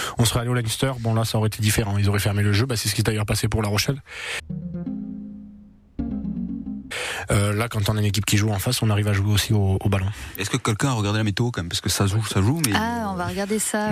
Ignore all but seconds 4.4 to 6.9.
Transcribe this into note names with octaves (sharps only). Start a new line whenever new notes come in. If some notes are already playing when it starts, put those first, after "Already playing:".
Already playing: D#2
D#3 F#3
F3
F3
G#3 C4
C2 C3 A#3 C#4
G#3 C4
F3 G#3
F#3 A#3
A#3 C#4
G#3 C4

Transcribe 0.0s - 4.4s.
on serait allé au Leinster, bon là ça aurait été différent. Ils auraient fermé le jeu, bah, c'est ce qui est d'ailleurs passé pour La Rochelle.